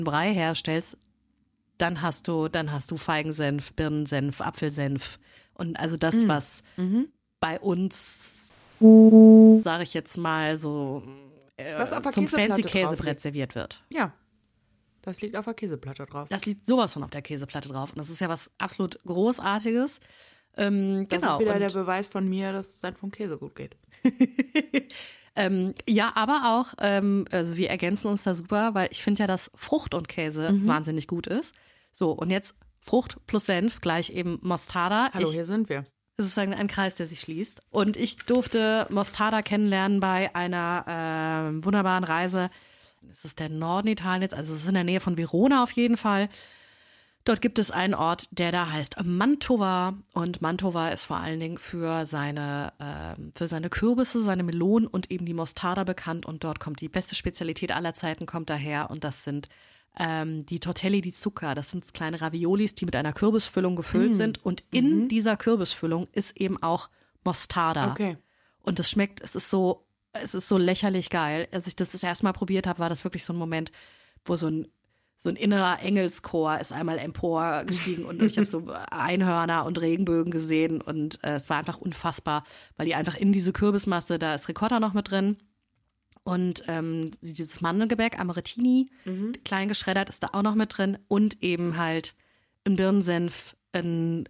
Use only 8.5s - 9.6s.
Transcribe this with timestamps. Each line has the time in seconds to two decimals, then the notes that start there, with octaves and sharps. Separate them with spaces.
8.82 A3
9.11 A3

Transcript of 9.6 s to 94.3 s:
sage ich jetzt mal, so äh, zum fancy Käsebrett serviert wird. Ja. Das liegt auf der Käseplatte drauf. Das liegt sowas von auf der Käseplatte drauf. Und das ist ja was absolut Großartiges. Ähm, das genau. ist wieder und der Beweis von mir, dass es dann vom Käse gut geht. ähm, ja, aber auch, ähm, also wir ergänzen uns da super, weil ich finde ja, dass Frucht und Käse mhm. wahnsinnig gut ist. So, und jetzt Frucht plus Senf gleich eben Mostarda. Hallo, ich, hier sind wir. Es ist ein, ein Kreis, der sich schließt. Und ich durfte Mostarda kennenlernen bei einer äh, wunderbaren Reise. Es ist der Norden Italiens, also es ist in der Nähe von Verona auf jeden Fall. Dort gibt es einen Ort, der da heißt Mantova und Mantova ist vor allen Dingen für seine äh, für seine Kürbisse, seine Melonen und eben die Mostarda bekannt und dort kommt die beste Spezialität aller Zeiten kommt daher und das sind ähm, die Tortelli di Zucca. Das sind kleine Raviolis, die mit einer Kürbisfüllung gefüllt mm. sind. Und in mhm. dieser Kürbisfüllung ist eben auch Mostarda. Okay. Und das schmeckt, es ist so, es ist so lächerlich geil. Als ich das das erste Mal probiert habe, war das wirklich so ein Moment, wo so ein so ein innerer Engelschor ist einmal emporgestiegen und ich habe so Einhörner und Regenbögen gesehen und äh, es war einfach unfassbar, weil die einfach in diese Kürbismasse, da ist Ricotta noch mit drin und ähm, dieses Mandelgebäck, Amarettini, mhm. klein geschreddert, ist da auch noch mit drin. Und eben halt ein Birnensenf, ein,